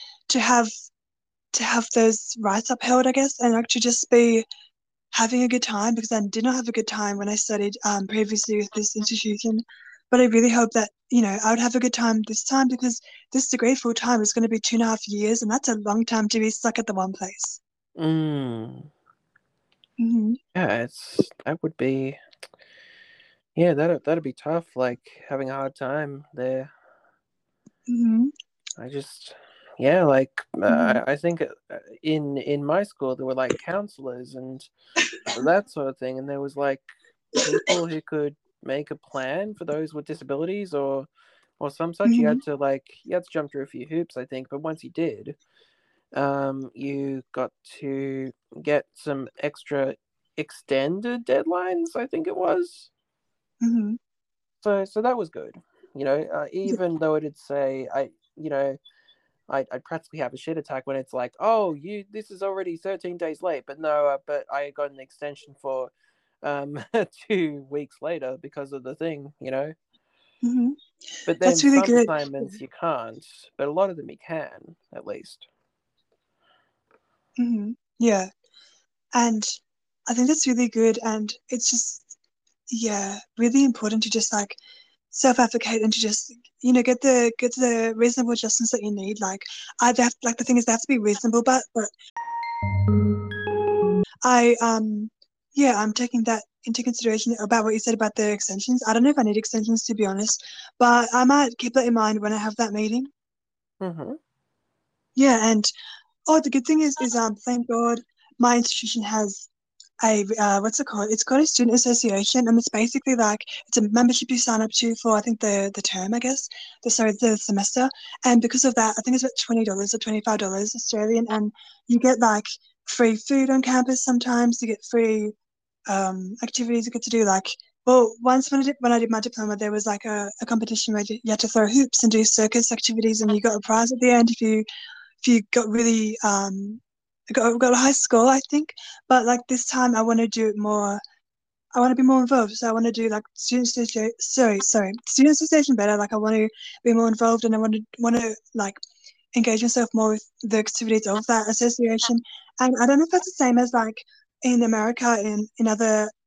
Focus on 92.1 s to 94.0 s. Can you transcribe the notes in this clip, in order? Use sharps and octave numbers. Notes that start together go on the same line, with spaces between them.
A#5
C7
G2
G#3
G#6
G#4
G#4
F#3